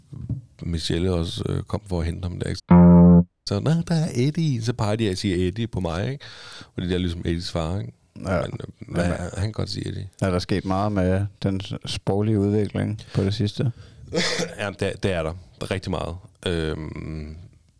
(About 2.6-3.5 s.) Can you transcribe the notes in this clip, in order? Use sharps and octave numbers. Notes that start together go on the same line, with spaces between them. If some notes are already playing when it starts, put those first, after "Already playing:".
F2